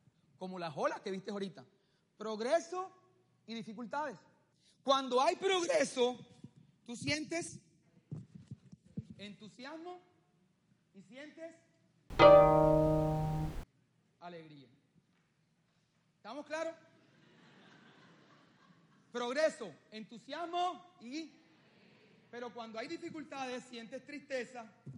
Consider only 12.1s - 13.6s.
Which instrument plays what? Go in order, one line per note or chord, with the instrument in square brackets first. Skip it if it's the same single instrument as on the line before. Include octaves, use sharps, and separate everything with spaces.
[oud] D#3 D5